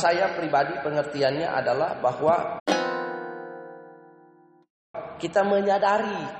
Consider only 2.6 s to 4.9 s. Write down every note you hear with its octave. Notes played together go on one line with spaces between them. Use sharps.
D#3 F3 B3 C4 G#5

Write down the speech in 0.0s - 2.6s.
saya pribadi pengertiannya adalah bahwa